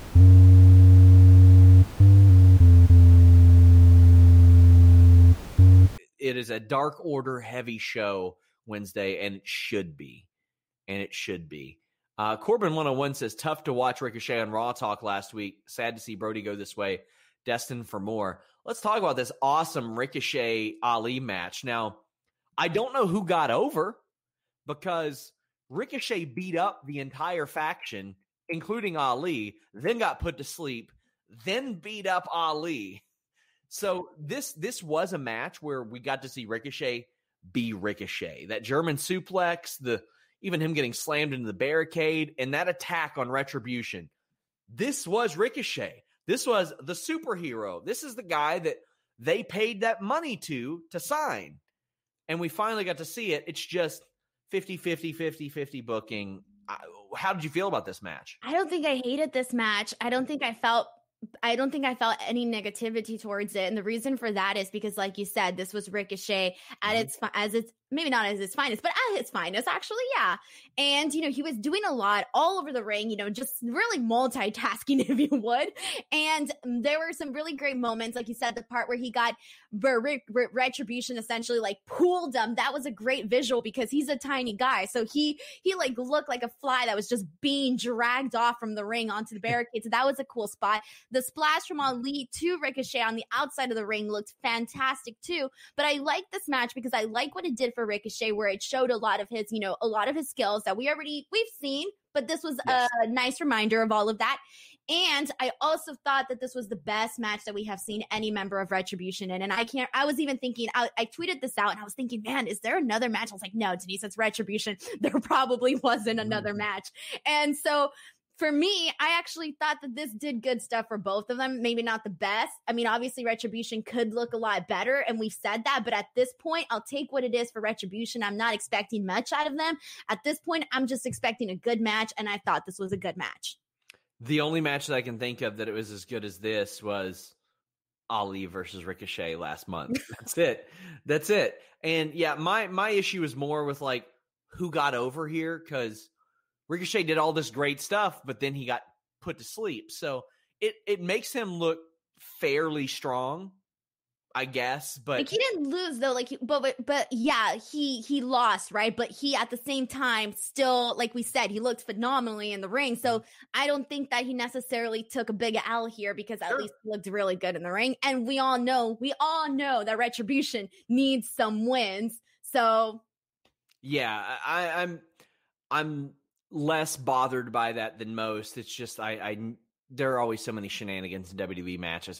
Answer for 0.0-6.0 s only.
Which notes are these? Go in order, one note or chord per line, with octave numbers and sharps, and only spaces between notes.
F2
F#2
G2
F#2
F2
F2
F#2